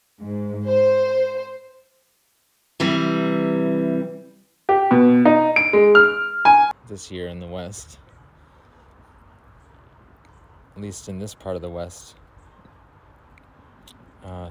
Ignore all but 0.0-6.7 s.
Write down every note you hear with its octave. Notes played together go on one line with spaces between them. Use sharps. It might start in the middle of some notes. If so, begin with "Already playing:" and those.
G#2
C5
C3 E3 G3
G4
B2
D#4
D7
G#3
F6
G#5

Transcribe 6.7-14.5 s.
this year in the West, at least in this part of the West uh,